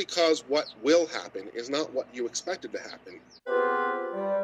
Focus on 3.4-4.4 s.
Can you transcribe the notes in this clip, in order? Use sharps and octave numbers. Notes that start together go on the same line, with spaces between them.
B3 C4 F4 G4 G#4 B4
G3